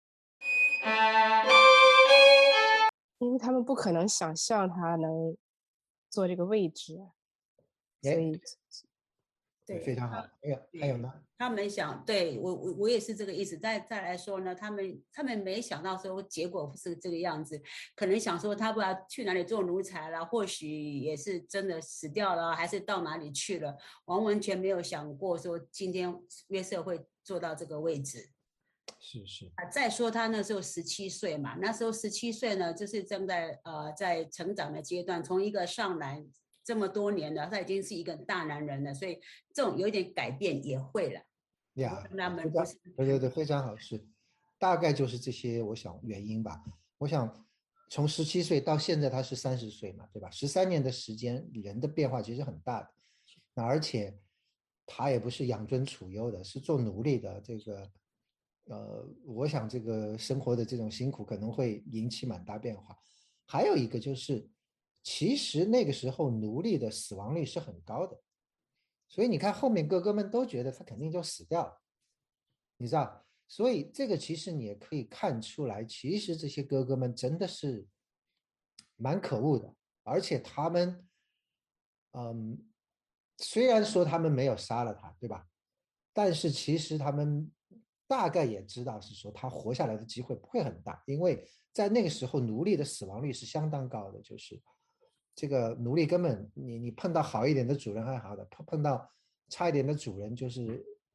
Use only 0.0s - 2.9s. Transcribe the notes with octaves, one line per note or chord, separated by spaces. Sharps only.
D#7
A3
C5 D6
C#5 G#5
A4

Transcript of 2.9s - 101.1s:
因为他们不可能想象他能坐这个位置，所以。对，非常好。还有还有呢？他们想，对我我我也是这个意思。再再来说呢，他们他们没想到说结果是这个样子，可能想说他不知道去哪里做奴才了，或许也是真的死掉了，还是到哪里去了，完完全没有想过说今天约瑟会做到这个位置。是是啊，再说他那时候十七岁嘛，那时候十七岁呢，就是正在呃在成长的阶段，从一个上来。这么多年了，他已经是一个大男人了，所以这种有点改变也会了。呀，他们对对对，非常好，是大概就是这些，我想原因吧。我想从十七岁到现在他是三十岁嘛，对吧？十三年的时间，人的变化其实很大的。那而且他也不是养尊处优的，是做奴隶的。这个呃，我想这个生活的这种辛苦可能会引起蛮大变化。还有一个就是。其实那个时候奴隶的死亡率是很高的，所以你看后面哥哥们都觉得他肯定就死掉了，你知道？所以这个其实你也可以看出来，其实这些哥哥们真的是蛮可恶的，而且他们，嗯，虽然说他们没有杀了他，对吧？但是其实他们大概也知道是说他活下来的机会不会很大，因为在那个时候奴隶的死亡率是相当高的，就是。这个奴隶根本，你你碰到好一点的主人还好的，碰碰到差一点的主人，就是